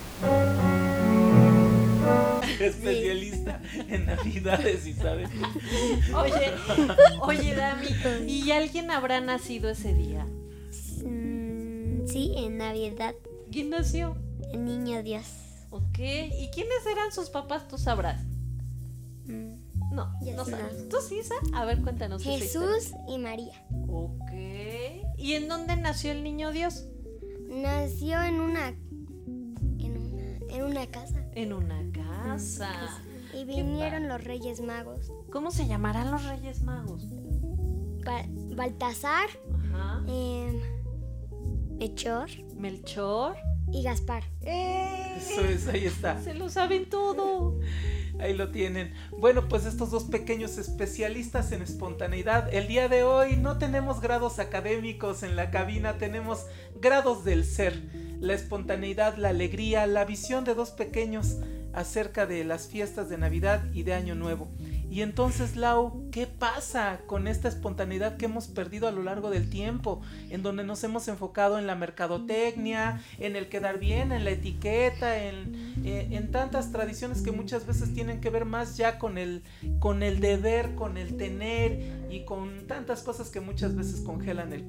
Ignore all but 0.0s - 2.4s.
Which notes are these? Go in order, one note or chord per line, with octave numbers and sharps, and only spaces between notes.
G2 C#4
F#3 C#4
F#3 A3
B2 E3
A#1
B3 D4